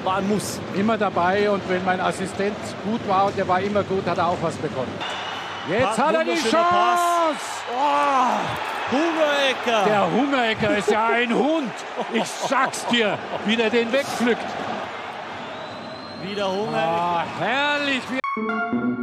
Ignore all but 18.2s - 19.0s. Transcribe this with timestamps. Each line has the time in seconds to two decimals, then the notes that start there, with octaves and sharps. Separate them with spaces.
18.24 C#6
18.37 A3
18.49 F5
18.73 B2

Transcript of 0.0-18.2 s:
war ein Muss. Immer dabei und wenn mein Assistent gut war und der war immer gut, hat er auch was bekommen. Jetzt Pa- hat er die Chance! Oh, Hungerecker! Der Hungerecker ist ja ein Hund. Ich sag's dir, wie der den wegpflückt. Wieder Hunger. Ah, herrlich, wie